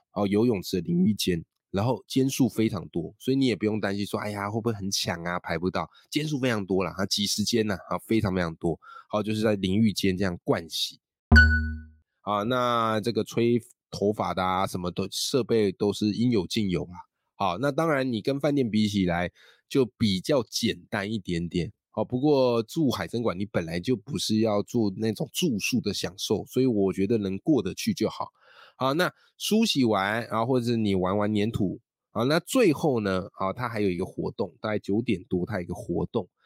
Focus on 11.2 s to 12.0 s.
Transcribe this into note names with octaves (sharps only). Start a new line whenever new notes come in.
D#2 F#6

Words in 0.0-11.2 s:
哦，游泳池的淋浴间。然后间数非常多，所以你也不用担心说，哎呀会不会很抢啊，排不到，间数非常多了啊，几十间呢啊，非常非常多。好，就是在淋浴间这样灌洗